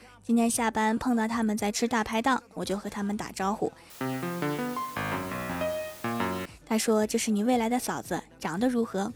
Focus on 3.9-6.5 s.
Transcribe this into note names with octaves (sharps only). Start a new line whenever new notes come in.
C3
F3
D3
B3
C6
G#1
F#2
B1
F2
D#5
A#2
F#2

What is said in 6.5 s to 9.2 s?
他说：‘这是你未来的嫂子，长得如何？